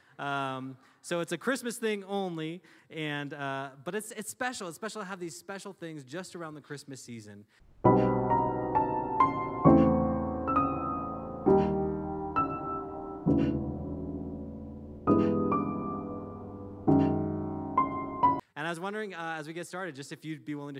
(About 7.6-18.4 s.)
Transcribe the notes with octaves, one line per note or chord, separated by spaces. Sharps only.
B1 B2 G3 C4 B5
A#5
A5
C6
E2 C#3 E3 A3 C4 C#6
E6
D#6
D#2 D#3 G3
E6
E1 D2 C#3 E3
G2 E3 G#3 B3 D#6
D6
F#2 D#3 G#3
C6
B5